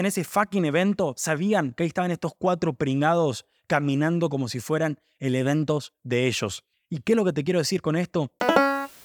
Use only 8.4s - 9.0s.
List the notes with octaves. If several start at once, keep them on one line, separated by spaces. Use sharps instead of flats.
B3
E4
C#4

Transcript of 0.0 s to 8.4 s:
en ese fucking evento sabían que ahí estaban estos cuatro pringados caminando como si fueran el evento de ellos. ¿Y qué es lo que te quiero decir con esto?